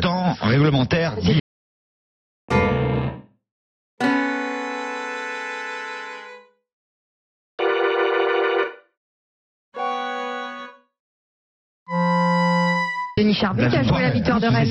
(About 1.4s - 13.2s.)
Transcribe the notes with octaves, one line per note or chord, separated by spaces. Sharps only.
E1 G2 G#3 A#3 A4 B4
D1 C2
G#3 B3 C#4 A4 B4
F4 G4 A#4 B4 D5 F#5
B3 B4 C#5 F#5 G5
F3 B5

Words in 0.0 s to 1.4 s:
temps réglementaire. C'est 10.